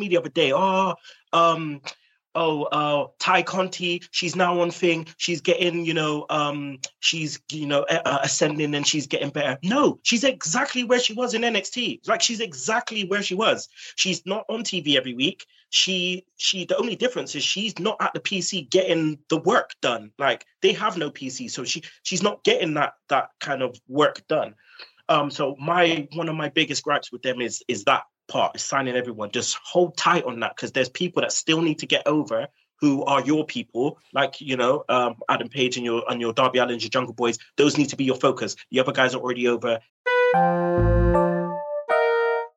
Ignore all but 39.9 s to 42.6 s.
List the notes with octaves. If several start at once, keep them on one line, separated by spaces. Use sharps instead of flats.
B4
F3 G5
A1 A2
D5 A5
A#4 D#5 E5 F#5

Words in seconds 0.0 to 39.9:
me the other day, oh, um, oh, uh, Tay Conti, she's now on thing. She's getting, you know, um, she's, you know, uh, ascending and she's getting better. No, she's exactly where she was in NXT. Like she's exactly where she was. She's not on TV every week. She, she, the only difference is she's not at the PC getting the work done. Like they have no PC. So she, she's not getting that, that kind of work done. Um, so my, one of my biggest gripes with them is, is that part is signing everyone. Just hold tight on that because there's people that still need to get over who are your people, like you know um, Adam Page and your and your Darby Allin, your Jungle Boys. Those need to be your focus. The other guys are already over.